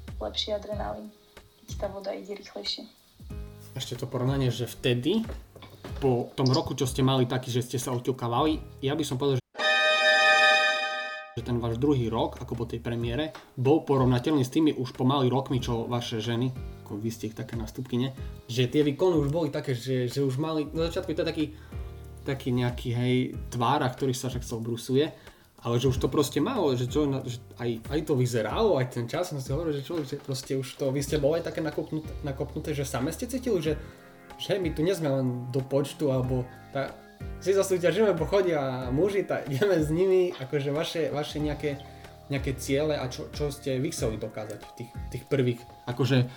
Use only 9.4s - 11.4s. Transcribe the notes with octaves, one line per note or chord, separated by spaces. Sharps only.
D#5 G5 D#6 G6 A6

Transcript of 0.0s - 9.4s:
lepší adrenalín, keď tá voda ide rýchlejšie ešte to porovnanie, že vtedy, po tom roku, čo ste mali taký, že ste sa oťukávali, ja by som povedal,